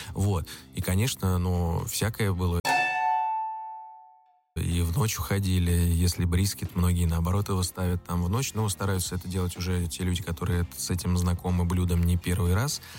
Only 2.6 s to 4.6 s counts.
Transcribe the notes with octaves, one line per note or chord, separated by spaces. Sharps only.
F#5 G#5 A5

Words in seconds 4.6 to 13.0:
И в ночь уходили. Если брискет, многие, наоборот, его ставят там в ночь. Но стараются это делать уже те люди, которые с этим знакомы блюдом не первый раз.